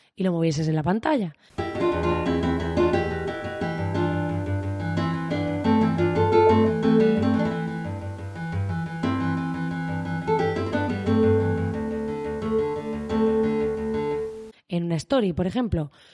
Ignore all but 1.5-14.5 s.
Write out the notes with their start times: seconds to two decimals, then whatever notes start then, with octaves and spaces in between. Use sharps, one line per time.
1.58 B2 E4 G4
1.75 B2
1.80 D4 F4
1.92 E2
2.03 D4 F4
2.09 B2
2.25 E2 C4 E4
2.42 E2 C4 E4
2.60 E2 C4 E4
2.77 B2 D4 F4
2.93 E2 E4 G4
3.10 B2
3.27 B2 E4 G4
3.44 B2
3.61 E3 E4 G4
3.78 G2
3.94 E3 D4 F4
4.12 G2
4.29 G2
4.46 G2
4.63 G2
4.80 E3
4.97 E3 C4 E4
5.14 E3
5.30 G2 B3 D4
5.47 G2
5.64 G2 A3 C4
5.81 E3 C4 E4
5.98 G2 D4 F4
6.15 G2 F4 A4
6.32 G2 F4 A4
6.49 G2 A3 C4
6.66 E3
6.83 E3 A3 C4
7.00 E3 G3 B3
7.17 G2
7.22 A3 C4
7.34 E3
7.39 D4
7.45 C4 E4
7.51 E3
7.67 E3
7.84 G2
8.01 G2
8.18 G2
8.35 E3
8.52 G2
8.69 E3
8.86 E3
9.03 G2 C4 E4
9.20 E3
9.37 E3
9.54 E3
9.71 E3
9.88 G2
10.05 E3
10.22 E3
10.27 A4
10.38 G2 E4 G4
10.55 G2 C4 E4
10.66 C4
10.72 G2 B3 D4
10.89 G2 G3 B3
11.06 G2 A3 C4
11.23 G2
11.40 E3
11.57 G2
11.74 D2
11.91 D2
12.08 D3
12.24 D2
12.42 D2 A3
12.58 D3
12.76 D3
12.93 D2
13.09 D2 A3 C4
13.26 D2
13.43 D3
13.60 D2
13.77 D2
13.94 D3
14.11 D2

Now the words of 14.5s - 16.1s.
en una story, por ejemplo.